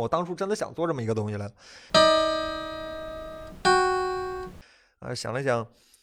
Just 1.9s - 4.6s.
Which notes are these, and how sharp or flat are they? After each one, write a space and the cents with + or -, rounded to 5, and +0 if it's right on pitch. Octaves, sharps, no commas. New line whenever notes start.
D#4 +30 D5 +35
F#4 +0 G5 +0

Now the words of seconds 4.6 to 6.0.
啊，想了想，